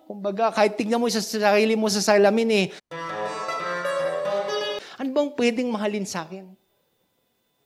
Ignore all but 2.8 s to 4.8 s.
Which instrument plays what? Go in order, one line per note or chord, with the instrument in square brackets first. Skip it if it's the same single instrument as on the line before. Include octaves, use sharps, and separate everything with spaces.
[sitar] E3
G#2
A3
E5
F3
C#5
E2
G3
G#4
G#4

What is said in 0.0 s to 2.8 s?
Kumbaga, kahit tignan mo sa sarili mo sa salamin eh,